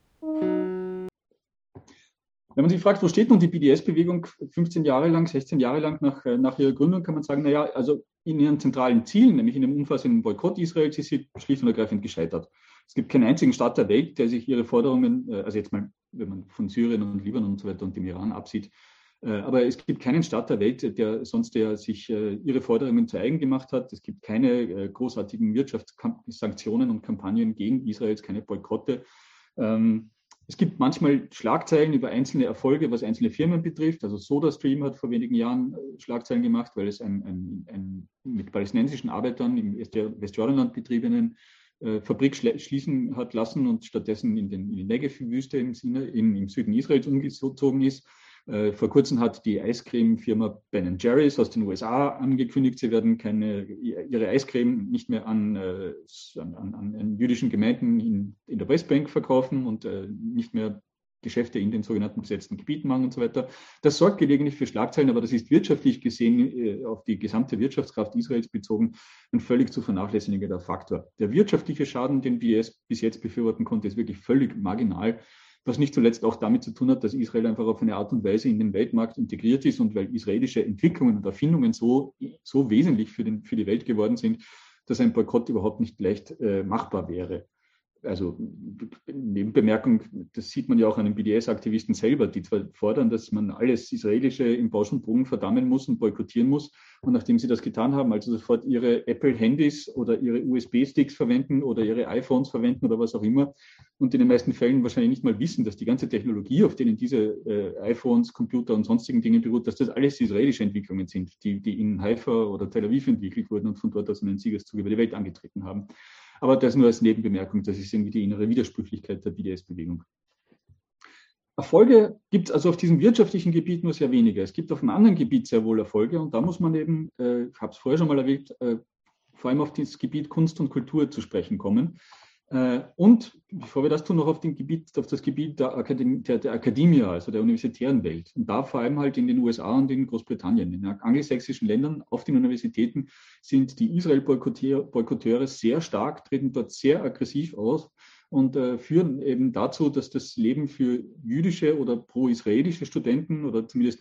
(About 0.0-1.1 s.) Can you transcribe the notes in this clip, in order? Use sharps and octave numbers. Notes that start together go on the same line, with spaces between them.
D#4
F#3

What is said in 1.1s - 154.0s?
Wenn man sich fragt, wo steht nun die BDS-Bewegung 15 Jahre lang, 16 Jahre lang nach, äh, nach ihrer Gründung, kann man sagen, naja, also in ihren zentralen Zielen, nämlich in dem umfassenden Boykott Israels, ist sie schlicht und ergreifend gescheitert. Es gibt keinen einzigen Staat der Welt, der sich ihre Forderungen, äh, also jetzt mal, wenn man von Syrien und Libanon und so weiter und dem Iran absieht, äh, aber es gibt keinen Staat der Welt, der sonst der sich ihre Forderungen zu eigen gemacht hat. Es gibt keine großartigen Wirtschaftssanktionen und Kampagnen gegen Israels, keine Boykotte. Ähm, es gibt manchmal Schlagzeilen über einzelne Erfolge, was einzelne Firmen betrifft. Also SodaStream hat vor wenigen Jahren äh, Schlagzeilen gemacht, weil es ein, ein, ein mit palästinensischen Arbeitern im Westjordanland betriebenen äh, Fabrik schließen hat lassen und stattdessen in, den, in die Negev-Wüste im, im, Süden Israels umgezogen ist. Äh, vor kurzem hat die Eiscreme-Firma Ben Jerry's aus den USA angekündigt, sie werden keine, ihre Eiscreme nicht mehr an, äh, an, an, an jüdischen Gemeinden in, in, der Westbank verkaufen und äh, nicht mehr Geschäfte in den sogenannten besetzten Gebieten machen und so weiter. Das sorgt gelegentlich für Schlagzeilen, aber das ist wirtschaftlich gesehen auf die gesamte Wirtschaftskraft Israels bezogen ein völlig zu vernachlässigender Faktor. Der wirtschaftliche Schaden, den BS bis jetzt befürworten konnte, ist wirklich völlig marginal was nicht zuletzt auch damit zu tun hat, dass Israel einfach auf eine Art und Weise in den Weltmarkt integriert ist und weil israelische Entwicklungen und Erfindungen so, so wesentlich für, den, für die Welt geworden sind, dass ein Boykott überhaupt nicht leicht äh, machbar wäre also Nebenbemerkung, das sieht man ja auch an den BDS-Aktivisten selber, die zwar fordern, dass man alles Israelische im Bausch und Bogen verdammen muss und boykottieren muss. Und nachdem sie das getan haben, also sofort ihre Apple-Handys oder ihre USB-Sticks verwenden oder ihre iPhones verwenden oder was auch immer und in den meisten Fällen wahrscheinlich nicht mal wissen, dass die ganze Technologie, auf denen diese äh, iPhones, Computer und sonstigen Dinge beruht, dass das alles israelische Entwicklungen sind, die, die in Haifa oder Tel Aviv entwickelt wurden und von dort aus einen Siegeszug über die Welt angetreten haben. Aber das nur als Nebenbemerkung, das ist irgendwie die innere Widersprüchlichkeit der BDS-Bewegung. Erfolge gibt es also auf diesem wirtschaftlichen Gebiet nur sehr wenige. Es gibt auf einem anderen Gebiet sehr wohl Erfolge und da muss man eben, äh, ich habe es vorher schon mal erwähnt, äh, vor allem auf das Gebiet Kunst und Kultur zu sprechen kommen. Äh, und bevor wir das tun, noch auf, Gebiet, auf das Gebiet der, Akademie, der, der Akademie, also der universitären Welt. Und da vor allem halt in den USA und in Großbritannien. In den angelsächsischen Ländern auf den Universitäten sind die Israel-Boykotteure sehr stark, treten dort sehr aggressiv aus und äh, führen eben dazu, dass das Leben für jüdische oder pro-israelische Studenten oder zumindest